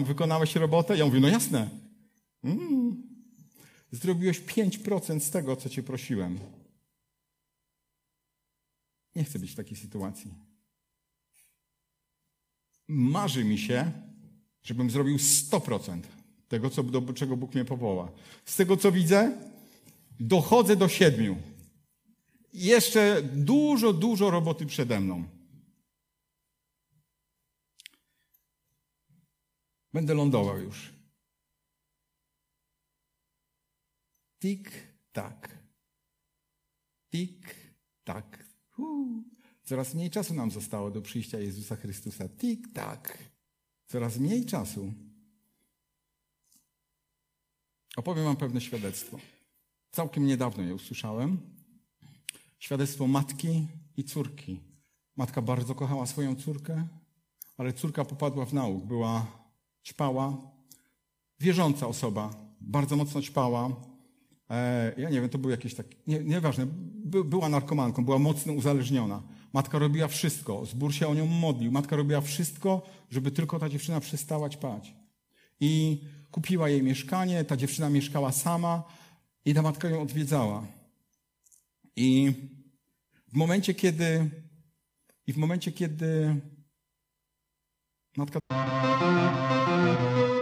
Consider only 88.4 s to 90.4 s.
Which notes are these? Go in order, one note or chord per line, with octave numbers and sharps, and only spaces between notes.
C3
C3
C4
F3
C3
C3
C4
F3
B2
B2
B3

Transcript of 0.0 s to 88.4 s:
wykonałeś robotę? Ja mówię, no jasne. Mm. Zrobiłeś 5% z tego, co cię prosiłem. Nie chcę być w takiej sytuacji. Marzy mi się, żebym zrobił 100% tego, co, do czego Bóg mnie powoła. Z tego, co widzę, dochodzę do siedmiu. Jeszcze dużo, dużo roboty przede mną. Będę lądował już. Tik, tak. Tik, tak. Coraz mniej czasu nam zostało do przyjścia Jezusa Chrystusa. Tik, tak. Coraz mniej czasu. Opowiem Wam pewne świadectwo. Całkiem niedawno je usłyszałem. Świadectwo matki i córki. Matka bardzo kochała swoją córkę, ale córka popadła w nauk, była ćpała. Wierząca osoba, bardzo mocno ćpała. E, ja nie wiem, to był jakiś taki, nie, nieważne, by, była narkomanką, była mocno uzależniona. Matka robiła wszystko, zbór się o nią modlił. Matka robiła wszystko, żeby tylko ta dziewczyna przestała ćpać. I kupiła jej mieszkanie, ta dziewczyna mieszkała sama, i ta matka ją odwiedzała. I w momencie, kiedy, i w momencie, kiedy matka